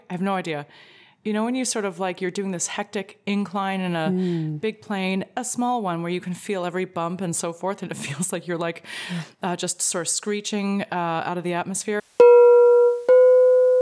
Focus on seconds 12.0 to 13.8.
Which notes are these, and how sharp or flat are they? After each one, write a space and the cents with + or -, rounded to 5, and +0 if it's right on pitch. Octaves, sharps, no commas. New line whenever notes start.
B4 -40
B4 +40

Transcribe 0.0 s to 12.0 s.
I have no idea. You know, when you sort of like you're doing this hectic incline in a Hmm. big plane, a small one where you can feel every bump and so forth, and it feels like you're like uh, just sort of screeching uh, out of the atmosphere.